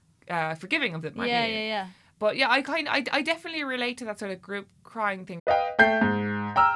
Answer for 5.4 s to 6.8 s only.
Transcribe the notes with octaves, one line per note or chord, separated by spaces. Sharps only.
B4 D#5 F5 G5
A3 G5 G6 C7
G#2
G5 A#5 E6 F6